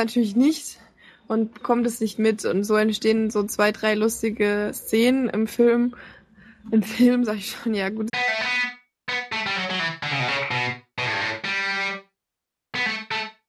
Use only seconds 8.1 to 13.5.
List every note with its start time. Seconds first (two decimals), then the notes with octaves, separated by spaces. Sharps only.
8.14 B3
8.28 A3
8.41 B3
9.09 B3
9.32 A3
9.46 G3
9.55 F#3
9.70 F#3
9.79 E3
10.03 D3
10.12 C#3
10.20 B2
10.28 C#3
10.51 B2
10.98 B2
11.05 A2
11.13 G2
11.21 A2
11.45 G3
12.75 B3
12.87 A3
13.11 A3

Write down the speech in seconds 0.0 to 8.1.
natürlich nicht und bekommt es nicht mit. Und so entstehen so zwei, drei lustige Szenen im Film. Im Film, sag ich schon, ja gut,